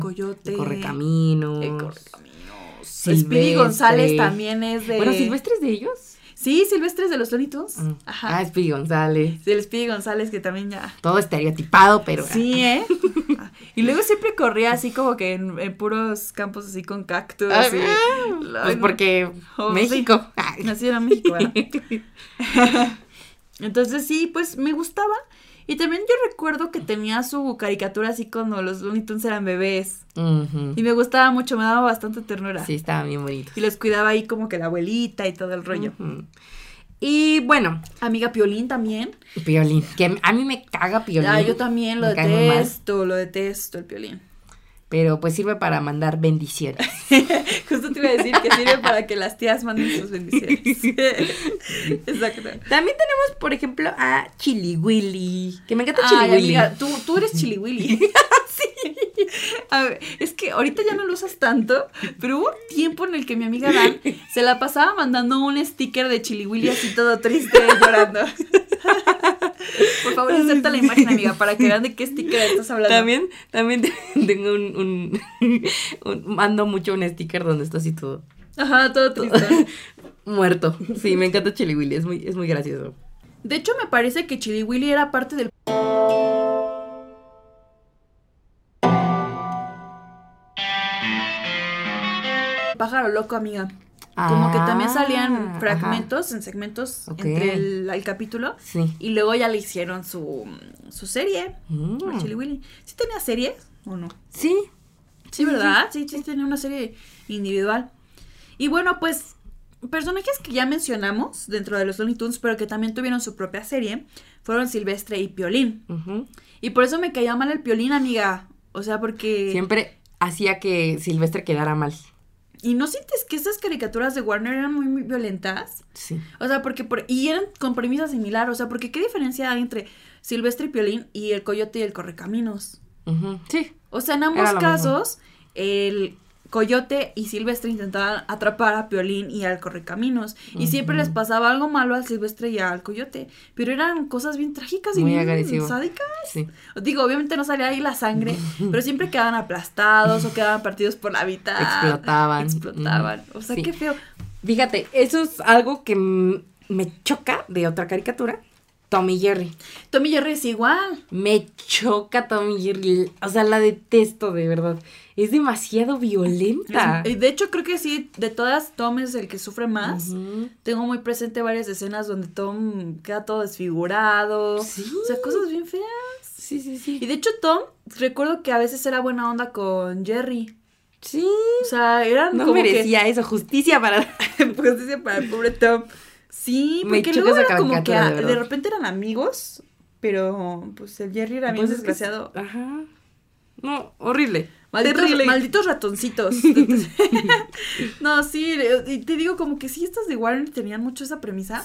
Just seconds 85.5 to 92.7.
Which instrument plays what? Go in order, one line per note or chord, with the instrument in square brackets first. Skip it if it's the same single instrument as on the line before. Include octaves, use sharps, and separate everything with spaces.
[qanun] A3 C4
C4 A5
[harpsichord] B1 F3 G3 [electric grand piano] F#5 B5 D6
[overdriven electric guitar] G3
A2
E4
F3
G#2
F#4
C4
E5